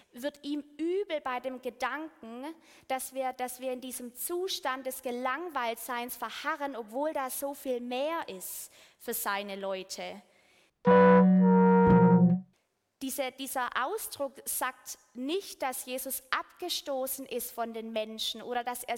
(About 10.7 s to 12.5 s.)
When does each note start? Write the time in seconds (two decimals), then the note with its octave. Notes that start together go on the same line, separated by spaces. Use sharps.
10.87 F#3 B4 D5
11.40 A#4
11.86 B2 F3